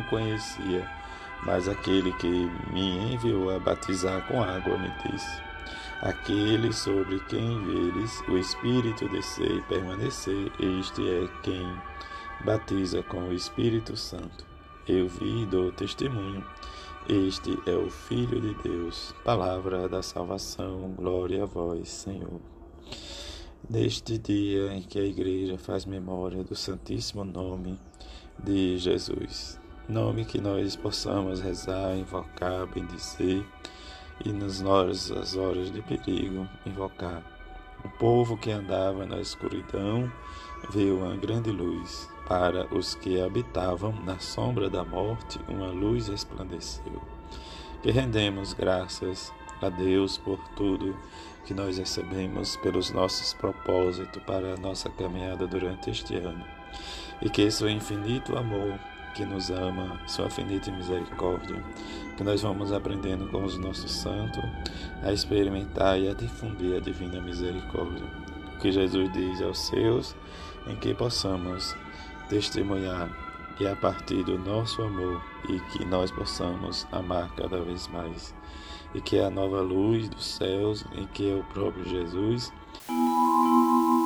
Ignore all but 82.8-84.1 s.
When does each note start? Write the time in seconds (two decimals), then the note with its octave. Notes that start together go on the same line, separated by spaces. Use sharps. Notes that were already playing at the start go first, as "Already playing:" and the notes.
82.89 B3 E4 G#5
83.07 B5
83.25 C6
83.43 B3 E4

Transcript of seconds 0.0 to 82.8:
conhecia mas aquele que me enviou a batizar com água me disse: Aquele sobre quem veres o Espírito descer e permanecer, este é quem batiza com o Espírito Santo. Eu vi e dou testemunho. Este é o Filho de Deus, palavra da salvação. Glória a vós, Senhor. Neste dia em que a Igreja faz memória do Santíssimo Nome de Jesus, nome que nós possamos rezar, invocar, bendizer e nas horas, horas de perigo, invocar. O povo que andava na escuridão viu uma grande luz. Para os que habitavam na sombra da morte, uma luz resplandeceu. Que rendemos graças a Deus por tudo que nós recebemos pelos nossos propósitos para a nossa caminhada durante este ano. E que seu infinito amor que nos ama, sua infinita misericórdia, que nós vamos aprendendo com os nossos santos a experimentar e a difundir a divina misericórdia. O que Jesus diz aos seus, em que possamos testemunhar e a partir do nosso amor e que nós possamos amar cada vez mais. E que a nova luz dos céus, em que é o próprio Jesus,